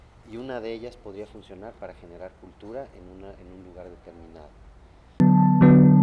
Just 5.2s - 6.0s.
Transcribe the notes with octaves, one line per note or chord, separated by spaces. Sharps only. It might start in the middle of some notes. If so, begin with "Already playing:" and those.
Already playing: D3 F#3 B3 A5
D3 F#3 B3